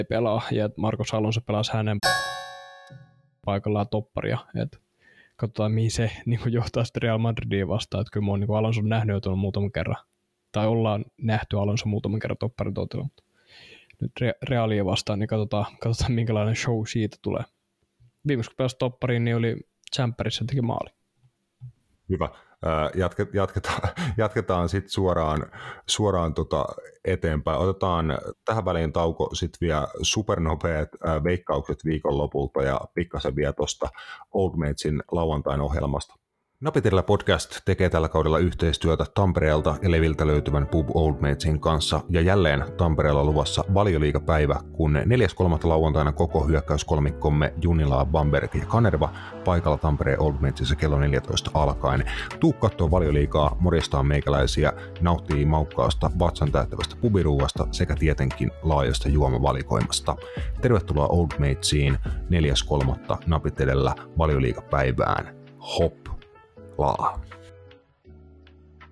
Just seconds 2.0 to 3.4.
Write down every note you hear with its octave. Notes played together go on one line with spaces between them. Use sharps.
C#5 F#5 G5 A5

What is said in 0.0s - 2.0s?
pelaa ja Marcos Alonso pelasi hänen